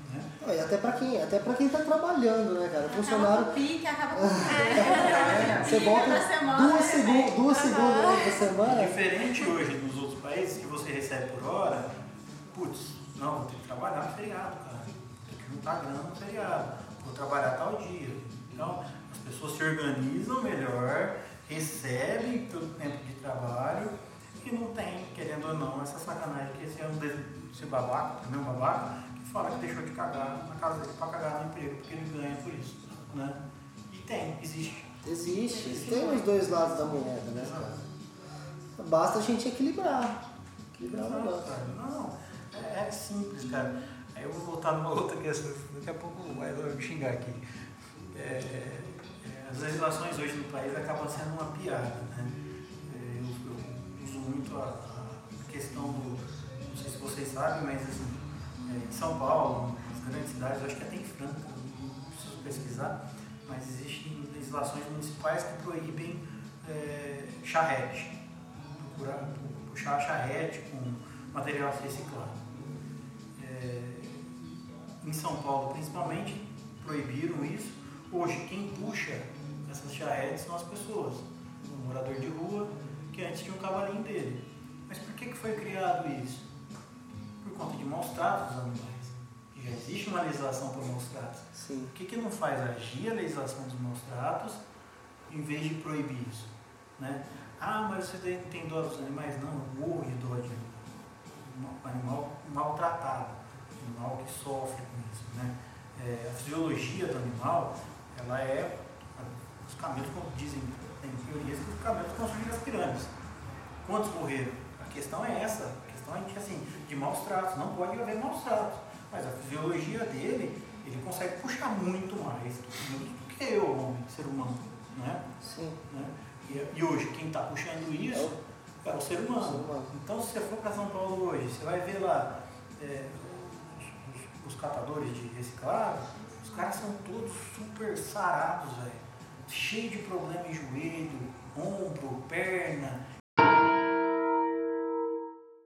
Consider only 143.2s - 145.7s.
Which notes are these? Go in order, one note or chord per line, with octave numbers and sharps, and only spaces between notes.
E4 A#4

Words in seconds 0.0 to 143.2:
Né? Não, e até para quem até para quem está trabalhando, né, cara? O funcionário. Acaba com pique, acaba com é. Você volta duas, segu duas segundas da semana. Diferente hoje nos outros países que você recebe por hora, putz, não, vou ter que trabalhar no feriado, cara. Tem que juntar grana no feriado. Vou trabalhar tal dia. Então, as pessoas se organizam melhor recebe pelo tempo de trabalho e não tem, querendo ou não, essa sacanagem que esse é um desse babaca, também um babaca, que fala que deixou de cagar na casa dele para cagar no emprego, porque ele ganha por isso. Né? E tem, existe. Existe, existe tem os dois lados da moeda, né, cara? Basta a gente equilibrar. Equilibrar o negócio. Não, é, é, simples, cara. Aí eu vou voltar numa outra questão, daqui a pouco vai me xingar aqui. É, as legislações hoje no país acabam sendo uma piada. Né? É, eu, eu uso muito a, a, questão do. Não sei se vocês sabem, mas assim, é, em São Paulo, nas grandes cidades, acho que até em Franca, não preciso pesquisar, mas existem legislações municipais que proíbem é, charrete, procurar, puxar charrete com material reciclado. É, em São Paulo, principalmente, proibiram isso. Hoje, quem puxa essas charretes são as pessoas. Um morador de rua que antes tinha um cavalinho dele. Mas por que, que foi criado isso? Por conta de maus tratos dos animais. Já existe uma legislação para maus tratos. Sim. Por que, que não faz agir a legislação dos maus tratos em vez de proibir isso? Né? Ah, mas você tem dó dos animais? Não, eu morro de dó de animal. animal maltratado, animal que sofre com isso. Né? É, a fisiologia do animal, ela é os camelos, como dizem, tem teorias que os camelos construíram as pirâmides. Quantos morreram? A questão é essa. A questão é de, assim, de maus tratos. Não pode haver maus tratos. Mas a fisiologia dele, ele consegue puxar muito mais do que eu, homem, ser humano. Né? Sim. Né? E, e, hoje, quem está puxando isso é o, é o ser, humano. ser, humano. Então, se você for para São Paulo hoje, você vai ver lá é, os, catadores de reciclagem, os caras são todos super sarados, velho cheio de problema em joelho, ombro, perna.